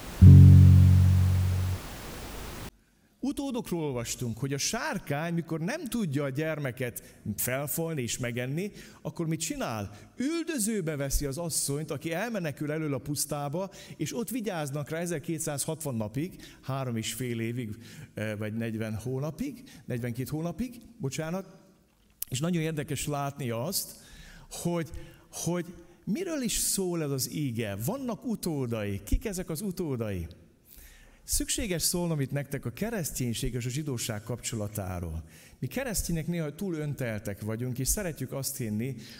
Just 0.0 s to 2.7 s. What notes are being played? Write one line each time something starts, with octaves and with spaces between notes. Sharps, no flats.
F#2 C#3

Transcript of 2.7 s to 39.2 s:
Utódokról olvastunk, hogy a sárkány, mikor nem tudja a gyermeket felfolni és megenni, akkor mit csinál? Üldözőbe veszi az asszonyt, aki elmenekül elől a pusztába, és ott vigyáznak rá 1260 napig, három és fél évig, eh, vagy 40 hónapig, 42 hónapig, bocsánat, és nagyon érdekes látni azt, hogy, hogy miről is szól ez az íge? Vannak utódai. Kik ezek az utódai? Szükséges szólnom itt nektek a kereszténység és a zsidóság kapcsolatáról. Mi keresztények néha túl önteltek vagyunk, és szeretjük azt hinni,